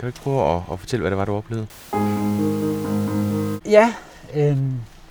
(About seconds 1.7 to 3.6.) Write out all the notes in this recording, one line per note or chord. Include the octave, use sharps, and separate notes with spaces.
G#2 G#4
G#2
D#3
D#3
G#2
G#2
D#3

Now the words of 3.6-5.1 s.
Ja, øh,